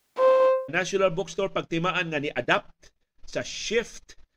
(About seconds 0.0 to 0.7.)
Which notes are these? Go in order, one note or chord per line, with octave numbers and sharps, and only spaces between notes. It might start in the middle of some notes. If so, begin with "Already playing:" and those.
C5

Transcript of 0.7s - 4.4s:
National Bookstore pagtimaan nga ni-adapt sa shift